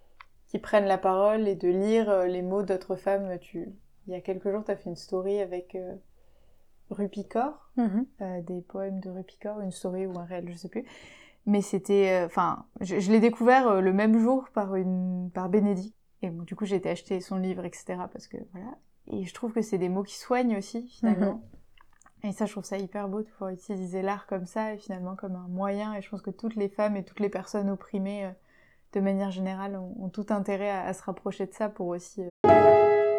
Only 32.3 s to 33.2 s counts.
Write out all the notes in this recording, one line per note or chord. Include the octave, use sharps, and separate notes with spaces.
G#4 E5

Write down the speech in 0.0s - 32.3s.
qui prennent la parole et de lire les mots d'autres femmes. Tu... Il y a quelques jours, tu as fait une story avec euh, Rupicor, euh, des poèmes de Rupicor, une story ou un réel, je sais plus. Mais c'était, euh, enfin, je, je l'ai découvert euh, le même jour par une, par Bénédicte. Et bon, du coup, j'ai été acheter son livre, etc. Parce que voilà. Et je trouve que c'est des mots qui soignent aussi finalement. Et ça, je trouve ça hyper beau de pouvoir utiliser l'art comme ça et finalement comme un moyen. Et je pense que toutes les femmes et toutes les personnes opprimées, de manière générale, ont, ont tout intérêt à, à se rapprocher de ça pour aussi